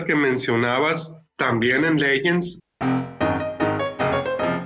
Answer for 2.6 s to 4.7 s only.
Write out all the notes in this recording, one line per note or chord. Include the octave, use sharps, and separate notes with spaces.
F1 F2 C3
G#1 F#2 D#3 D#5
D#5
G#1 G#2 D#3 D#5
C#5
F#1 F2 C3 D#5
C#5
C5
F#1 C3 F3 D#5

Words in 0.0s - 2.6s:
que mencionabas, también en Legends,